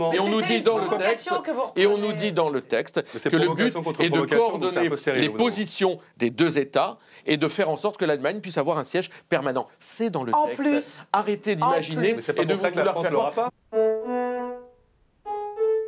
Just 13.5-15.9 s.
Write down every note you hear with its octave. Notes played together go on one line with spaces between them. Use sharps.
A3
B3
G#4
A4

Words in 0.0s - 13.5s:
Et on nous dit dans le texte. Et on nous dit dans le texte que le but est de coordonner les position des deux États et de faire en sorte que l'Allemagne puisse avoir un siège permanent. C'est dans le en texte. Plus, Arrêtez d'imaginer et de vouloir faire voir.